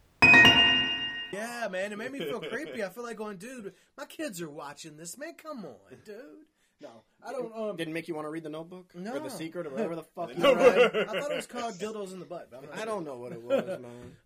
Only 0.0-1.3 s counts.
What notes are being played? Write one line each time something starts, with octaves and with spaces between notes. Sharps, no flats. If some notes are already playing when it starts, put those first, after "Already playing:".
D#7
A#6
F7